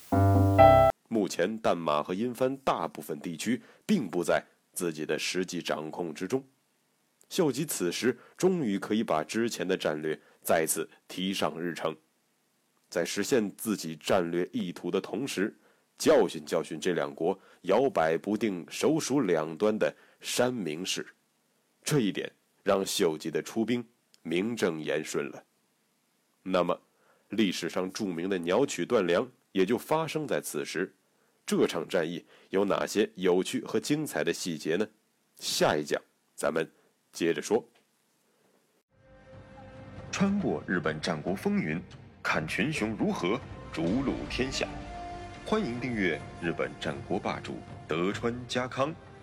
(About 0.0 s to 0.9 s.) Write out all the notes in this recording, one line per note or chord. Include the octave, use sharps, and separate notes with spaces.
G2
G2
C2 E5 G5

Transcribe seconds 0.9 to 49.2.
目前，淡马和阴藩大部分地区并不在自己的实际掌控之中。秀吉此时终于可以把之前的战略再次提上日程，在实现自己战略意图的同时，教训教训这两国摇摆不定、首鼠两端的山明氏。这一点让秀吉的出兵名正言顺了。那么，历史上著名的鸟取断粮也就发生在此时。这场战役有哪些有趣和精彩的细节呢？下一讲咱们接着说。穿过日本战国风云，看群雄如何逐鹿天下。欢迎订阅日本战国霸主德川家康，